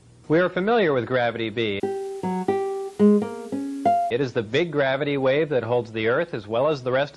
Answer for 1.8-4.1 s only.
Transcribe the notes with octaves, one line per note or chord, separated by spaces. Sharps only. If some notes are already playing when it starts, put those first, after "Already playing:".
G4
F#3
G4
G#3
A#3
C#4
F5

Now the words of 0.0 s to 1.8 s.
We are familiar with gravity B.